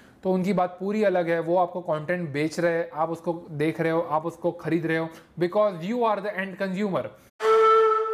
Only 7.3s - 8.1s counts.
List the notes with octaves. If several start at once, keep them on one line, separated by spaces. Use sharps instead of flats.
A4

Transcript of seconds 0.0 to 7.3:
तो उनकी बात पूरी अलग है, वो आपको कंटेंट बेच रहे हैं, आप उसको देख रहे हो, आप उसको खरीद रहे हो because you are the end consumer